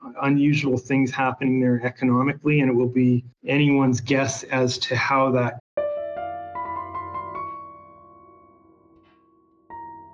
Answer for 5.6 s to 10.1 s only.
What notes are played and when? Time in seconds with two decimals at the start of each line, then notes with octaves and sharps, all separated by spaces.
5.77 D5
5.97 E5
6.17 F5
6.55 B5
6.65 B5
6.76 C6
6.95 C6
7.14 C6
7.35 C#6
9.70 A#5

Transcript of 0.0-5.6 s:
unusual things happening there economically, and it will be anyone's guess as to how that